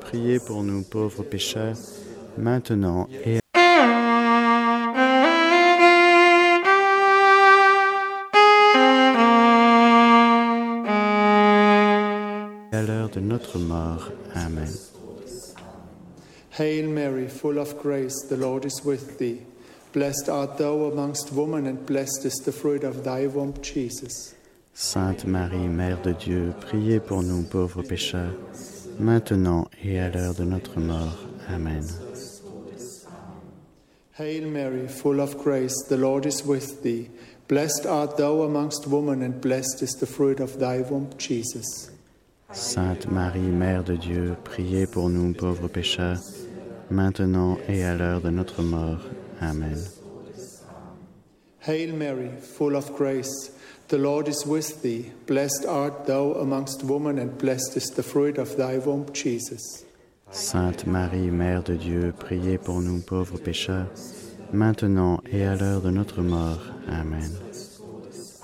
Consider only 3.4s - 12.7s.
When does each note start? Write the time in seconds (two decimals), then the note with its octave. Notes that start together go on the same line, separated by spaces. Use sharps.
3.55 F4
3.83 A#3
4.96 C4
5.24 E4
5.52 F4
5.80 F4
6.65 G4
8.33 G#4
8.75 C4
9.17 A#3
10.86 G#3